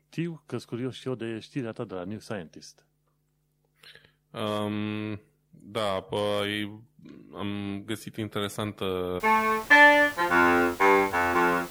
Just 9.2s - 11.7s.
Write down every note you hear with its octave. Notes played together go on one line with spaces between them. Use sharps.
A3
D4
F3
F2
G2
F2
F2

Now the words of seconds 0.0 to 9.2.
știu că sunt curios și eu de știrea ta de la New Scientist. Um, da, păi am găsit interesant,